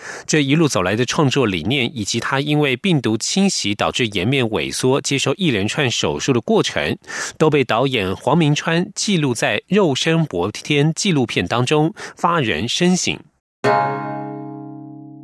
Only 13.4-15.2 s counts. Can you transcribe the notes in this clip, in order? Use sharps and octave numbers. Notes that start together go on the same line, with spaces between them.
C#3 G#3 D#4